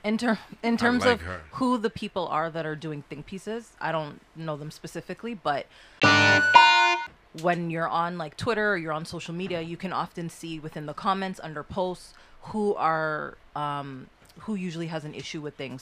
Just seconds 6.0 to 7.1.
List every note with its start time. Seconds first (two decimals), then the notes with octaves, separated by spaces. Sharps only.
6.03 G#2 D3 D4 G4 F#6
6.55 F4 A#5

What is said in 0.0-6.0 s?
In, ter- in terms like of her. who the people are that are doing think pieces, I don't know them specifically, but